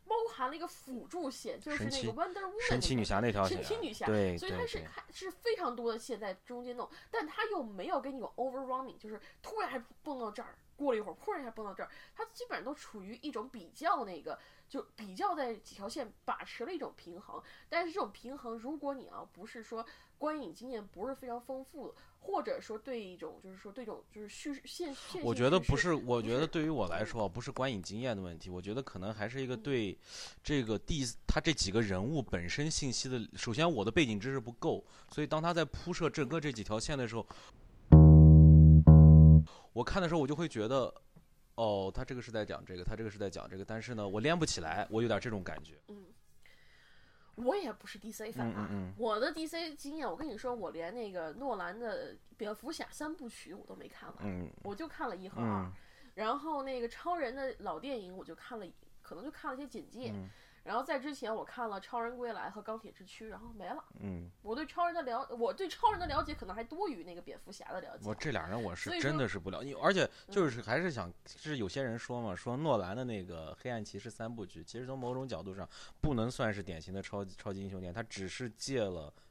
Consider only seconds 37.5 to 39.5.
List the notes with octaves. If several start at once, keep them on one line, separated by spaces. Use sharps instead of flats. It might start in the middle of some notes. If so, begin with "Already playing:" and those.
D#2
D#2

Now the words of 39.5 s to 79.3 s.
我看的时候我就会觉得。哦，他这个是在讲这个，他这个是在讲这个，但是呢，我连不起来，我有点这种感觉。嗯，我也不是 DC 粉啊，我的 DC 经验，我跟你说，我连那个诺兰的蝙蝠侠三部曲我都没看完，我就看了一和二，然后那个超人的老电影我就看了，可能就看了一些简介。然后在之前，我看了《超人归来》和《钢铁之躯》，然后没了。嗯，我对超人的了，我对超人的了解可能还多于那个蝙蝠侠的了解。我这俩人我是真的是不了解，而且就是还是想，是有些人说嘛，说诺兰的那个《黑暗骑士》三部曲，其实从某种角度上不能算是典型的超超级英雄电影，他只是借了